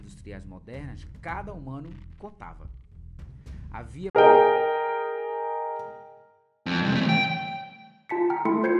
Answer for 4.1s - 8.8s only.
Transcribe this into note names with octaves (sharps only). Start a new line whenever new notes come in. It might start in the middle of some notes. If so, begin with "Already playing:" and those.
G#4 A#4 D#5 G5
F2
G2 C3
E3 A3
G5
F4 A5 B6 C#7
G5 A5 A#5 F6
A3 E4 A4 B5 C6 C#7
F4 C5 G6 G#6 C7 C#7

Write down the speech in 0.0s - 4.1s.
industriais modernas, cada humano contava. Havia